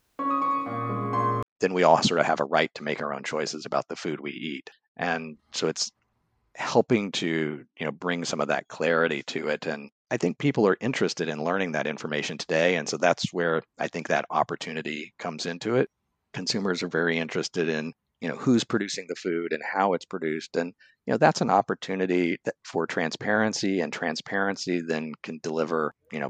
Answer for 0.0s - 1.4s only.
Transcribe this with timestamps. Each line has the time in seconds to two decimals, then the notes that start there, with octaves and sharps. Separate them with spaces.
0.19 C#4 C#6
0.30 D#6
0.42 C#4 C#6
0.66 A#2
0.89 G#3
1.13 A#2 C6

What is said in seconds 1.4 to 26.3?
then we all sort of have a right to make our own choices about the food we eat. And so it's helping to you know bring some of that clarity to it. And i think people are interested in learning that information today. And so that's where i think that opportunity comes into it. Consumers are very interested in you know who's producing the food and how it's produced and you know that's an opportunity that, for transparency and transparency then can deliver you know